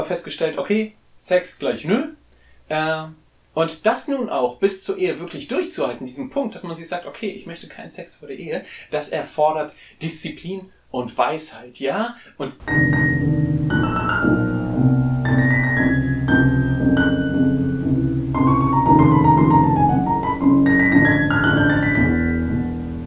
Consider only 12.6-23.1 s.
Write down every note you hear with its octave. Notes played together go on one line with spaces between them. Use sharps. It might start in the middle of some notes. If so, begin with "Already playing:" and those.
F1 D#2 D3 A#6
A#6
F1 D#2 D3
B1 A#2 F3 F#6
E6
E6
F6
B1 A#2 F3
C2 B2
C2 B2 A6
A#6
B6
A#6
C#2 C3 F3 G#6
C#2 C3 F3 G6
F#1 F2 C#3
F#6
F#1 F2 C#3
C#2 C3 E3
C#2 C3 E3 C6
C#6
C#6
A#5
F1 D#2 C#3 F3 A#5
C6
B5
A#5
F1 D#2 C#3 F3 C6
A#5
A5
G#5
F#1 F#2 C#3 E3 F#5
A#5
B5
F#1 F#2 C#3 E3 C6
A#6
B6
A1 G2 D3 F3 A#6
G#6
F6
A1 G2 D3 F3 F#6
G6
A6
B6
E1 E2 B2 B6
E1 E2 B2